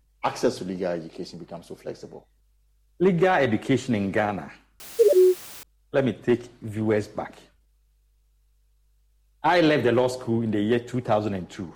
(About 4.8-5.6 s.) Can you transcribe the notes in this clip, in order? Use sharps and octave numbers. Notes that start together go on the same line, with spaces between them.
A#4
G#4
D5
F#4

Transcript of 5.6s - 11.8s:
Let me take viewers back. I left the law school in the year 2002.